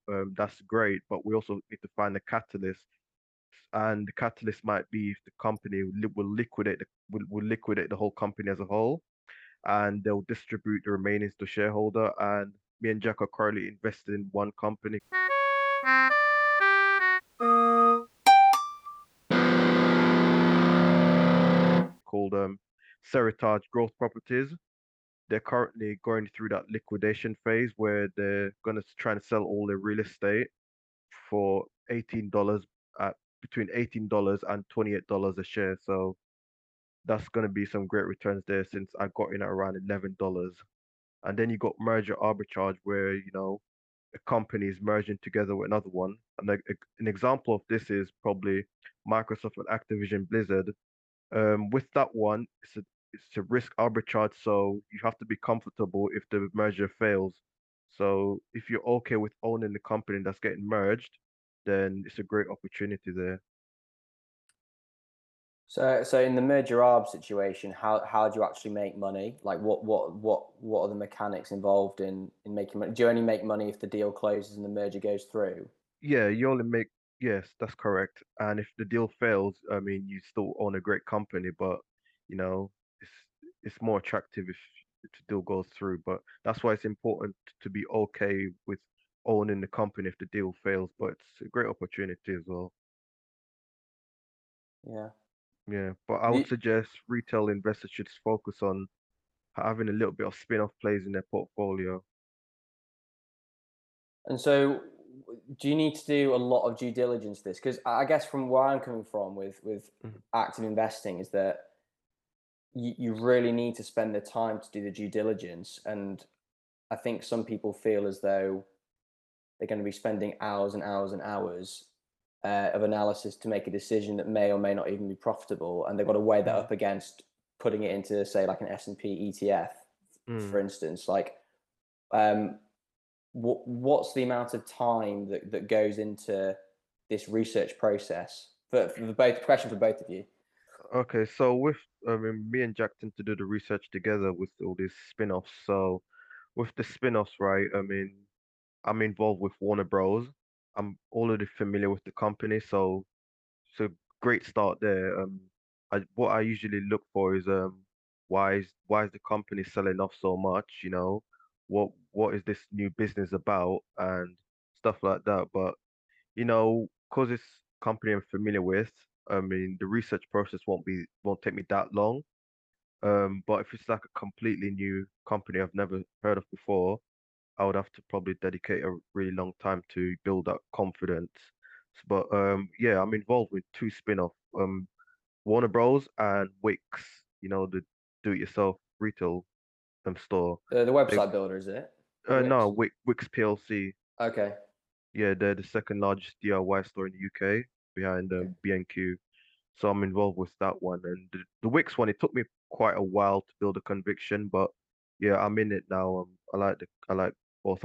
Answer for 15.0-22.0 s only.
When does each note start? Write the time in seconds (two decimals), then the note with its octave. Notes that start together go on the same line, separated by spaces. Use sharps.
15.13 F#4
15.29 C#5
15.85 C4
16.10 D5
16.60 G4
17.00 F#4
17.40 A#3 D#6
18.26 G5
18.53 D6
19.31 F3 B3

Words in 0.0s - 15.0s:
um, that's great. But we also need to find a catalyst. And the catalyst might be if the company will liquidate the, will, will liquidate the whole company as a whole and they'll distribute the remainings to shareholder. And me and Jack are currently invested in one company